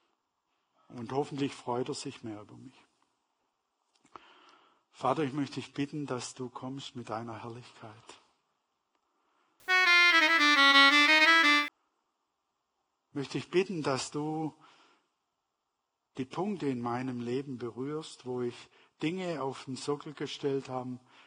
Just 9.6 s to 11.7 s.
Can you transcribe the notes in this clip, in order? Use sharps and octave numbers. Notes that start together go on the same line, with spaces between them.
F#4
F4
E4
D#4
E4
D4
C#4
C#4
D4
D#4
D#4
E4
D4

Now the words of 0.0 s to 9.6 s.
Und hoffentlich freut er sich mehr über mich. Vater, ich möchte dich bitten, dass du kommst mit deiner Herrlichkeit.